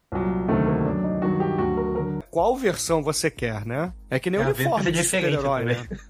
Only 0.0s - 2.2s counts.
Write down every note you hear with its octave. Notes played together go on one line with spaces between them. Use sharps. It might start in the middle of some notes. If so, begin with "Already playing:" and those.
C2 A#2 F#3
D2 C3 D#3 F#3 A3
A#3
F#2 F#3 D4
D#4
G2 D#3 F#3 F#4
G4
D2 D3 F#3 F#4
A#4
D3 F#3 A#4